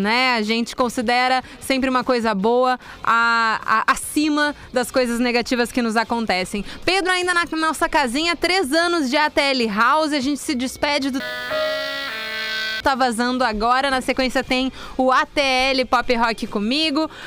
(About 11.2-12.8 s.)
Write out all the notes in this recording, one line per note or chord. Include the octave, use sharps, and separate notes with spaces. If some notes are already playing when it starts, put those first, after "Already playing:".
Already playing: B3 D#5
C#4 D#5
A3